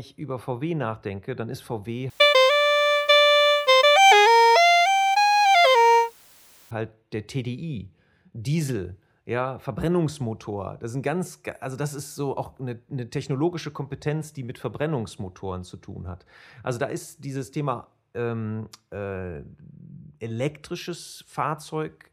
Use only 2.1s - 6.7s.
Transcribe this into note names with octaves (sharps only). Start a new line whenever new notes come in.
D5
C5
D5
D5
C5
D5
G5
G#4
A#4
F5
G5
G#5
G5
F5
C5
A#4